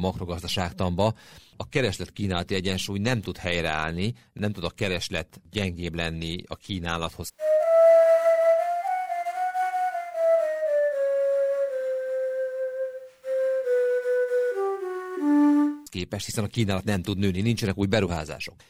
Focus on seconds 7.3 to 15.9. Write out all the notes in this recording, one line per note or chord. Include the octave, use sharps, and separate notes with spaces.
D#5
F5
E5
F5
G5
F#5
F5
F5
F#5
F#5
F#5
F5
E5
D#5
D5
C#5
C5
C5
B4
B4
B4
G4
F#4
D4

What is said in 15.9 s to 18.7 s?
képest, hiszen a kínálat nem tud nőni, nincsenek új beruházások.